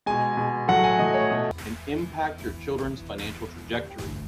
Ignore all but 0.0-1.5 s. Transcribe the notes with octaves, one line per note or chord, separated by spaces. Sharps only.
B2 G#3 G#5
B2 G#3
A2 F#3 A3 F#5
G#5
A2 F#3 A3 D#5
C#5
B2 A3 D#5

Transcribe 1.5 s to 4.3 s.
and impact your children's financial trajectory